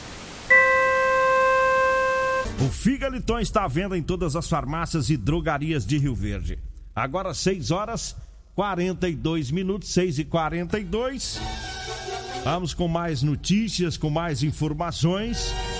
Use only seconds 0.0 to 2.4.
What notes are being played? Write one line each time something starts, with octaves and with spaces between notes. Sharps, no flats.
C5 B6